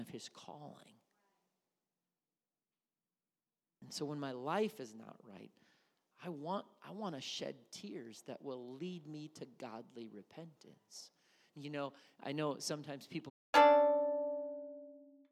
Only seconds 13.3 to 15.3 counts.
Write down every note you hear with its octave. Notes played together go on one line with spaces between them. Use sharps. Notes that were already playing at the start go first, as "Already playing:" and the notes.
C#4 D4 A4 D5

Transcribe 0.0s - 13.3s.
of his calling And so when my life is not right, I want, I want to shed tears that will lead me to godly repentance. You know, I know sometimes people